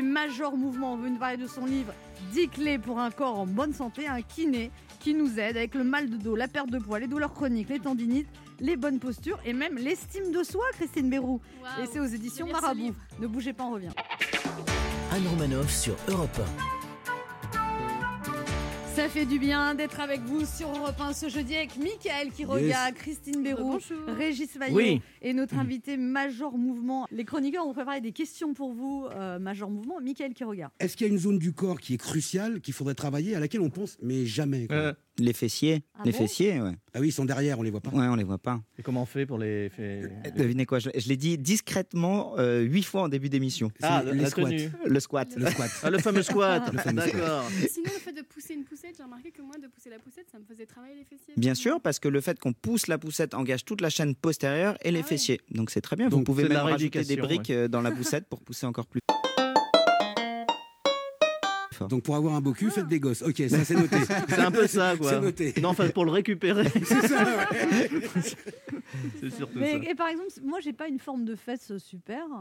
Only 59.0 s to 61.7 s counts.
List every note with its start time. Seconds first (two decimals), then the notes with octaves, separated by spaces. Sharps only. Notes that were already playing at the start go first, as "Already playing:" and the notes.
59.09 A5
59.24 C5
59.37 C4
59.56 A5
59.74 E5
59.87 F5
60.00 G#3
60.17 A#3
60.49 A#5
60.85 C#5
61.21 D#5
61.43 G4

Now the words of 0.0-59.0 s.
Major Mouvement. On veut nous parler de son livre 10 clés pour un corps en bonne santé, un kiné qui nous aide avec le mal de dos, la perte de poids, les douleurs chroniques, les tendinites, les bonnes postures et même l'estime de soi, Christine Bérou. Waouh. Et c'est aux éditions Marabout. Ne bougez pas, on revient. Anne Romanoff sur Europe Ça fait du bien d'être avec vous sur Europe 1 ce jeudi avec Mickaël qui regarde, Christine Bérou, Bonjour. Régis Vaillot Oui. et notre invité Major Mouvement. Les chroniqueurs ont préparé des questions pour vous, euh, Major Mouvement. Mickaël qui regarde. Est-ce qu'il y a une zone du corps qui est cruciale, qu'il faudrait travailler, à laquelle on pense, mais jamais quoi Euh, Les fessiers, Ah les bon fessiers, ouais. Ah oui, ils sont derrière, on les voit pas. Ouais, on les voit pas. et comment on fait pour les faire Devinez quoi Je, je l'ai dit discrètement euh, huit fois en début d'émission. Ah, la squats. tenue. Le squat. Le squat. Ah, le fameux squat. Le fameux squat. D'accord. Sinon, le fait de pousser une poussette, j'ai remarqué que moi, de pousser la poussette, ça me faisait travailler les fessiers. Bien sûr, parce que le fait qu'on pousse la poussette engage toute la chaîne postérieure et les Ah ouais. fessiers. Donc c'est très bien. Donc, Vous pouvez même rajouter des briques euh, dans la poussette pour pousser encore plus